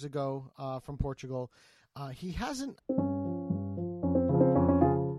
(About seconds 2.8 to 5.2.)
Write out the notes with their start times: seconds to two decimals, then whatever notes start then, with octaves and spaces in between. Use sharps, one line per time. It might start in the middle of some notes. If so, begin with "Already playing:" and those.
2.89 C4
2.97 G2 C#4
3.25 F3
3.50 G2
3.77 F3
4.03 F2 C#4
4.15 C4
4.29 C#3 F3
4.40 C4
4.55 F2 C#4
4.68 C#4
4.81 C#3 F3 F4 G#4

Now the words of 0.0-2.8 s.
ago uh, from Portugal. Uh, he hasn't.